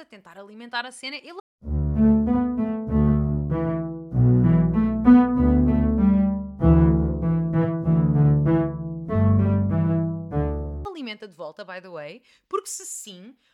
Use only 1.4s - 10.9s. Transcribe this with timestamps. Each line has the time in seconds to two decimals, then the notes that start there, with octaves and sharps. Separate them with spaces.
1.65 D2
1.96 A3
2.27 B3
2.58 A3
2.88 D2 A3
3.50 E3
4.12 B1 B2
4.43 E3
4.74 A3
5.05 B3
5.36 D2 B3
5.68 A3
5.98 G3
6.61 D2 E3
7.22 E3
7.53 E3
7.84 D2 E3
8.15 D3
8.46 E3
9.08 G1 G2 A3
9.39 G3
9.70 E3
10.32 D2 D3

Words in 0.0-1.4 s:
tentar alimentar a cena. Ele